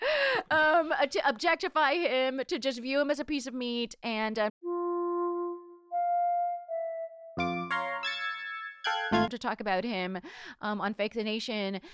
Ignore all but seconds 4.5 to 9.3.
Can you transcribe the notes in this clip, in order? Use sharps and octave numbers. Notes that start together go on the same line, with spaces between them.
F4
F5
E5
F2 F4 D6
C#5 F5 A#5 C6
E6 G#6 A6 C#7
A4 F5 G5 F#6 G#6
G#1 A3 F4 F5 G#6